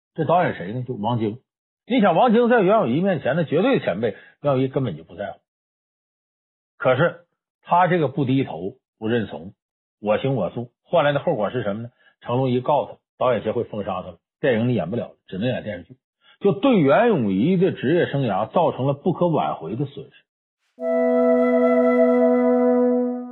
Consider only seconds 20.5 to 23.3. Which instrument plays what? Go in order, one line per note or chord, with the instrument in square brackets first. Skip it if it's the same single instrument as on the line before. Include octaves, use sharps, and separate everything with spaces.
[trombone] B3 [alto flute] E5